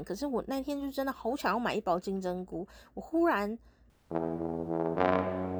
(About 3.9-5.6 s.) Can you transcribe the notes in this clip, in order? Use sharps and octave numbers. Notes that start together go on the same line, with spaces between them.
E2
E2
E2
F#2
F#2